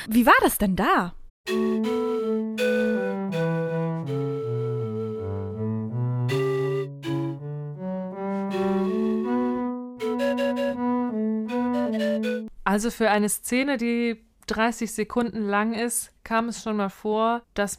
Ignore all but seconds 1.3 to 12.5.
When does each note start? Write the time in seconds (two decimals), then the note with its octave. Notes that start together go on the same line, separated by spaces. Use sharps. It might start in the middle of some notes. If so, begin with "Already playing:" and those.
1.47 A3 F#4
1.84 B3 A4
2.22 A3
2.58 A3 B4
2.95 G3
3.32 E3 B4
3.70 E3
4.07 C#3 A4
4.45 B2
4.81 A2
5.18 G2
5.55 A2
5.93 B2
6.29 C#3 G4
7.04 C#3 E4
7.41 D3
7.78 F#3
8.15 G3
8.52 G3 F#4
8.89 A3
9.26 B3
10.00 B3 A4
10.19 C#5
10.38 C#5
10.56 C#5
10.75 B3
11.12 A3
11.49 B3 B4
11.73 D5
11.85 A3
11.92 E5
11.99 D5
12.23 B4